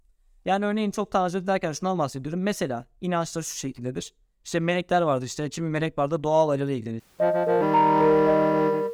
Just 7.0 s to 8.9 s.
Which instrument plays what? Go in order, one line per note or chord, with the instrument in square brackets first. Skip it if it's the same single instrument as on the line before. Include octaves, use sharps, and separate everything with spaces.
[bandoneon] F3 [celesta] D#5
[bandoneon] F3
[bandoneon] F3 [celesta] A#4
[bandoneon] D#3 G3
[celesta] A#5
A#4
D#5
A#4
[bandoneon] D#3